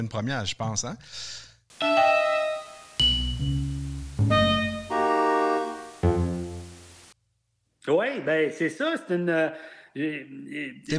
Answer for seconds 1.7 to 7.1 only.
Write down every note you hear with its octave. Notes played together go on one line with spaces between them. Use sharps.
D4 E5
D#5 G5
B1 F#7
C#2
G#2 C#4 D4
F#1 A3 D#5
A#3 D#4 F#4 G4 A#5
F2